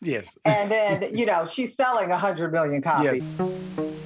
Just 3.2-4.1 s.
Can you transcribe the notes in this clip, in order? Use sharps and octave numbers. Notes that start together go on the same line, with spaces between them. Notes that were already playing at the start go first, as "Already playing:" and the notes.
Already playing: D#3
F#3
D#3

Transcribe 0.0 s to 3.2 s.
Yes. and then, you know, she's selling a hundred million copies.